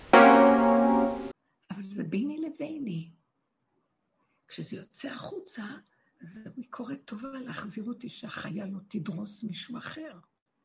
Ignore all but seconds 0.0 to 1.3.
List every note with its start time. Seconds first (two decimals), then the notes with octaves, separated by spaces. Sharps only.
0.13 A#3 C4 C#4 F#4 G4 A#4